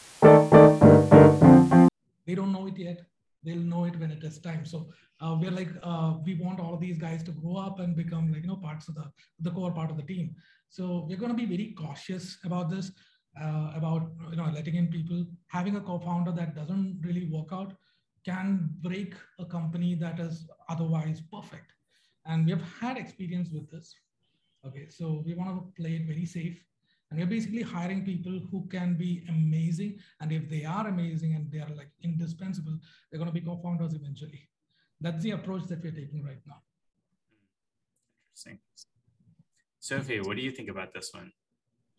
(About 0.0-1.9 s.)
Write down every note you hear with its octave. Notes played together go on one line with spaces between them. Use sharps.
D#3 A3 D#4 A4 D5
D#3 A3 D#4 A4 D5
G2 D3 A3 D#4 A#4
G2 D3 A3 D#4 A#4
F2 D3 F3 C4
F3 C4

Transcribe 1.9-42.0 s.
They don't know it yet they'll know it when it is time. So uh, we're like uh, we want all these guys to grow up and become like you know parts of the the core part of the team. So we're going to be very cautious about this uh, about you know letting in people. Having a co-founder that doesn't really work out can break a company that is otherwise perfect. And we have had experience with this. Okay so we want to play it very safe and we're basically hiring people who can be amazing. And if they are amazing and they are like indispensable, they're going to be co-founders eventually. That's the approach that we're taking right now. Interesting. Sophie, what do you think about this one?